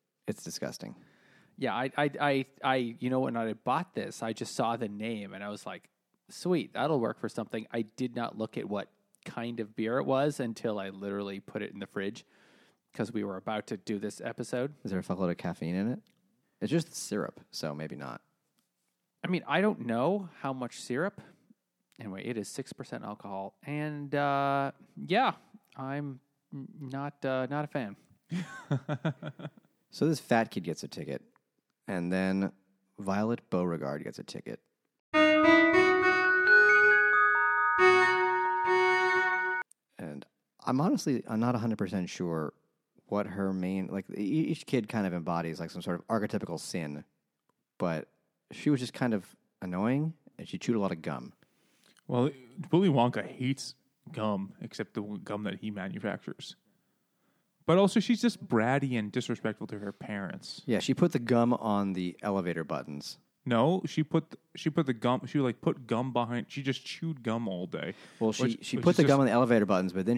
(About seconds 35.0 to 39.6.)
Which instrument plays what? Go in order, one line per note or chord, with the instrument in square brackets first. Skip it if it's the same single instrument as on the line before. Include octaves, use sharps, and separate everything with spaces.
[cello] D#4 [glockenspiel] F#6
[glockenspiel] D#6
[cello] E4
[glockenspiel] D#6
[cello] F#4
[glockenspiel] D#6
[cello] F#4 [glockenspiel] F#6
[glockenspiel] F#6
[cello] G#4 [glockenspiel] F#6
[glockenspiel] C#7
G#6
D#6
A#5
D#6
[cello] F#4 [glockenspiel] D#6
[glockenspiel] A#5
A#5
A#5
[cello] F#4 [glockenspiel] C#7
[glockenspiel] F#6
F#6
C#7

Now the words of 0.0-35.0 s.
It's disgusting. Yeah, I, I, I, I, you know, when I bought this, I just saw the name and I was like, sweet, that'll work for something. I did not look at what kind of beer it was until I literally put it in the fridge because we were about to do this episode. Is there a fuckload of caffeine in it? It's just syrup, so maybe not. I mean, I don't know how much syrup. Anyway, it is 6% alcohol. And uh, yeah, I'm not, uh, not a fan. So this fat kid gets a ticket, and then Violet Beauregarde gets a ticket,